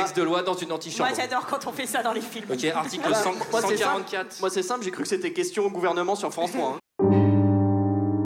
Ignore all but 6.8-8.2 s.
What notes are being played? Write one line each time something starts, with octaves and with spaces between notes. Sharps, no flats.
G#2 G3 D4 G4